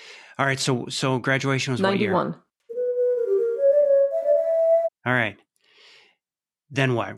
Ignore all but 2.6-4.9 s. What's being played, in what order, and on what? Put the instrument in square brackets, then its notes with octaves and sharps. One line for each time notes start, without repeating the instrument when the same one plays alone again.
[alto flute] A#4
B4
B4
A#4
G4
A#4
C#5
D5
C#5
E5
D5
E5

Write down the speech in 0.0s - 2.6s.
All right. So, so graduation was ninety-one. What year?